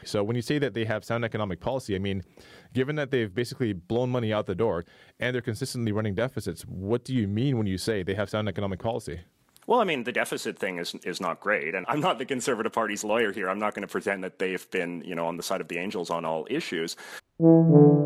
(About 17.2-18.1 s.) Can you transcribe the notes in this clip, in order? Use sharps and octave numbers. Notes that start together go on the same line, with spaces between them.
E3
D3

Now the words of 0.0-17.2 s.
So when you say that they have sound economic policy, I mean, given that they've basically blown money out the door and they're consistently running deficits, what do you mean when you say they have sound economic policy? Well, I mean, the deficit thing is is not great, and I'm not the Conservative Party's lawyer here. I'm not going to pretend that they've been, you know, on the side of the angels on all issues.